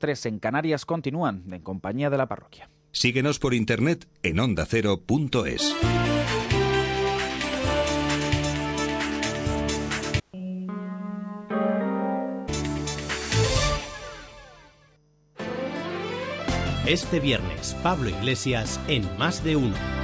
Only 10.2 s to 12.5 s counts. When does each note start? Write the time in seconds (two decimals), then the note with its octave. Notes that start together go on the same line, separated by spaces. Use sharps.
10.34 F#3
10.68 G#3
11.50 G3 A3 G#4 C#5 D#5 G5
11.81 C4 A#4